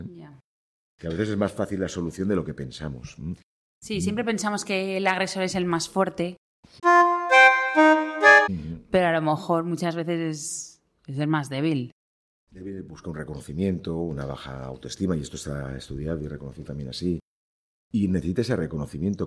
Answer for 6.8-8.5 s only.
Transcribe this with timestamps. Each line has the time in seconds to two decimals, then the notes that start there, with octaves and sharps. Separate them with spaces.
6.85 F4
7.31 C5 G5
7.76 D#4
8.22 G#4 D5 G#5